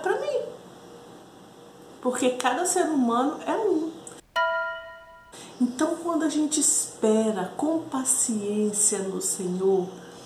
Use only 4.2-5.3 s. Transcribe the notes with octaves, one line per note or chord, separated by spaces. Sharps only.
E5 B5 F6 A#6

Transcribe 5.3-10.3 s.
Então, quando a gente espera com paciência no Senhor,